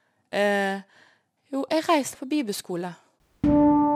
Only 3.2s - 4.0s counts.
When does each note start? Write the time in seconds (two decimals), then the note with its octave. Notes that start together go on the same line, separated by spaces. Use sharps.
3.44 D4